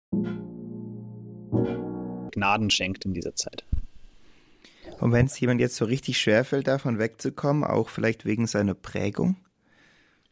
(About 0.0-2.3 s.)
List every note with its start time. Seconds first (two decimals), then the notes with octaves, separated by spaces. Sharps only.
0.12 A#1 A#2 F3 G#3
1.52 B1 B2 F#3 A#3 C#4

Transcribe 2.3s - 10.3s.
Gnaden schenkt in dieser Zeit. Und wenn es jemand jetzt so richtig schwerfällt, davon wegzukommen, auch vielleicht wegen seiner Prägung?